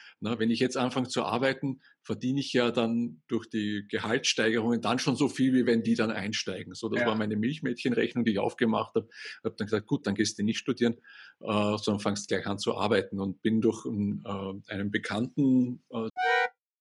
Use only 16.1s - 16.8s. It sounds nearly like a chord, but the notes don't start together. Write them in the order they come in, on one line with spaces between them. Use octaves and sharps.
F#5 G5 A#4 B4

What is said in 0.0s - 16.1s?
Na, wenn ich jetzt anfange zu arbeiten, verdiene ich ja dann durch die Gehaltssteigerungen dann schon so viel, wie wenn die dann einsteigen. So, das ja. war meine Milchmädchenrechnung, die ich aufgemacht habe. Habe dann gesagt, gut, dann gehst du nicht studieren, äh, sondern fangst gleich an zu arbeiten und bin durch ein, äh, einen Bekannten, äh,